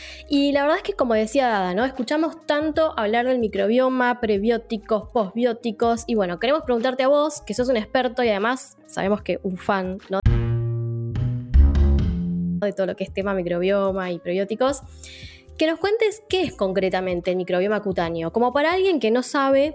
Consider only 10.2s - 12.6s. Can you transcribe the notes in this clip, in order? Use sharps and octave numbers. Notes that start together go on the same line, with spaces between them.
A#2
B2
C#2
C#2
F2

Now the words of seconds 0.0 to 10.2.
Y la verdad es que, como decía Dada, ¿no? Escuchamos tanto hablar del microbioma, prebióticos, postbióticos, y bueno, queremos preguntarte a vos, que sos un experto y además sabemos que un fan, ¿no?